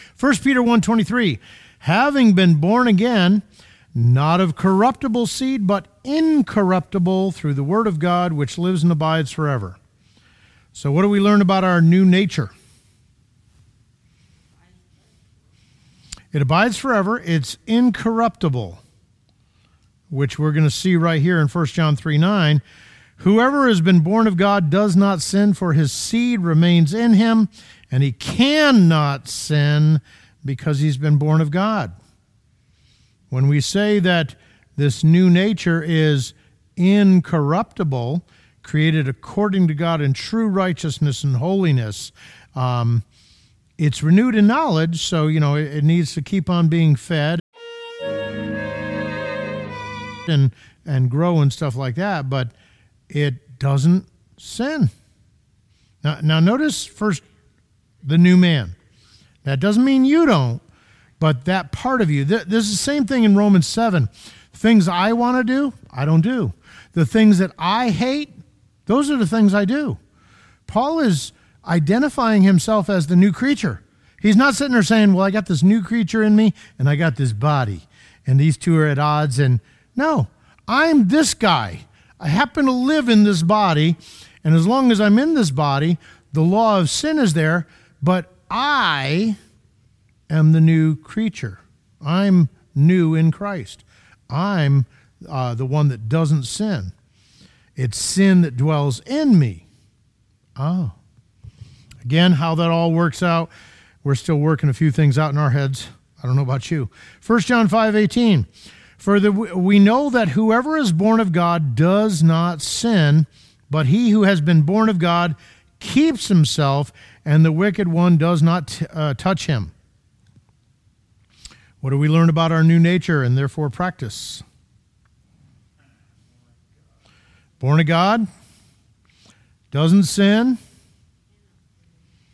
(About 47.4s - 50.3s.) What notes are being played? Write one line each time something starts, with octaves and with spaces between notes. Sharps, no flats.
A#4
D#2 G#2 C#5
D#4 C5
B4 D6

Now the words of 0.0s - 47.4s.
1 Peter 1:23, having been born again, not of corruptible seed, but incorruptible through the word of God, which lives and abides forever. So what do we learn about our new nature? It abides forever. It's incorruptible, which we're going to see right here in 1 John 3 9. Whoever has been born of God does not sin, for his seed remains in him, and he cannot sin because he's been born of God. When we say that this new nature is incorruptible, created according to God in true righteousness and holiness, um, it's renewed in knowledge, so you know it, it, needs to keep on being fed